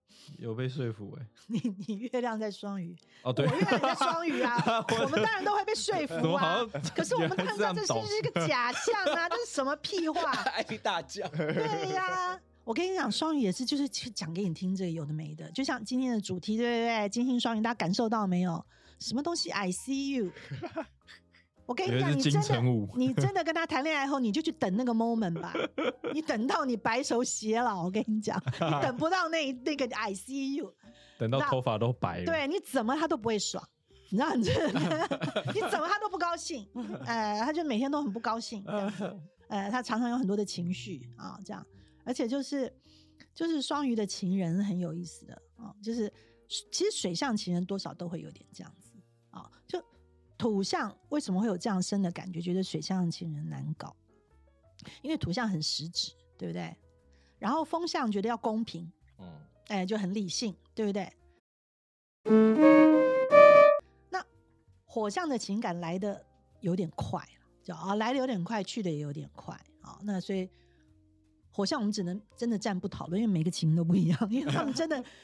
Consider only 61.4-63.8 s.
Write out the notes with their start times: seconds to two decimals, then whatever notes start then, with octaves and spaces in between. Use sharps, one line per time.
62.27 A3
62.59 D#4 C#5
62.94 C5
63.32 D5 D#5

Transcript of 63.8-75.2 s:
那火象的情感来的有点快了，就啊来的有点快，去的也有点快啊。那所以火象我们只能真的暂不讨论，因为每个情都不一样， 因为他们真的